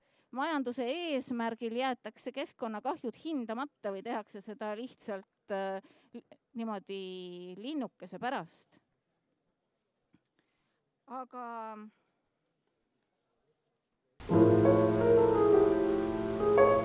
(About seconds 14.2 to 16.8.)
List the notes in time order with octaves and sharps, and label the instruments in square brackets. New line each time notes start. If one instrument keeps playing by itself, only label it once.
[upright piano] A2 F3 G#3 A#4
C#5
A#4
A4
G#4
G4
G#4
C#5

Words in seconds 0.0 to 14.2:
majanduse eesmärgil jäetakse keskkonnakahjud hindamata või tehakse seda lihtsalt äh, niimoodi linnukese pärast. aga